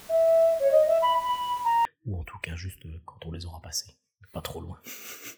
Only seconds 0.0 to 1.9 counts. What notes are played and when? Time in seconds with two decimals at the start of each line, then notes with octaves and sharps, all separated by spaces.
0.09 E5
0.60 C#5
0.72 D#5
0.87 E5
1.02 B5
1.24 B5
1.65 A#5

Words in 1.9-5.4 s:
ou en tout cas juste euh, quand on les aura passés, pas trop loin.